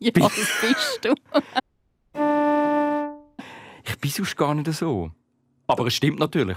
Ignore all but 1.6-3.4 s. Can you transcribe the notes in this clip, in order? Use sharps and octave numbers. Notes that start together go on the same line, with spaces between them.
D4